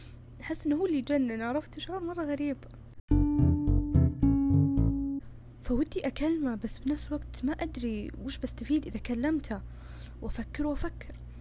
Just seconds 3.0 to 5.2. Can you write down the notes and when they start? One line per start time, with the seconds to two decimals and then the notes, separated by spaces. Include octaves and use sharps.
3.11 F#1 D4
3.39 E2 C3
3.67 F#1
3.94 E2 C3
4.22 A1 C#4
4.50 G2 D3
4.77 A1